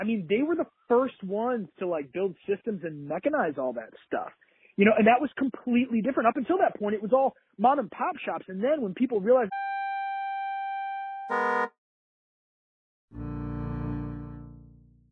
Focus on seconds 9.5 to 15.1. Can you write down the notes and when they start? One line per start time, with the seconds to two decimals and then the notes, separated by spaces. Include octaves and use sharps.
9.52 G5
11.30 G#3 B3 A#4
13.13 A#1 D3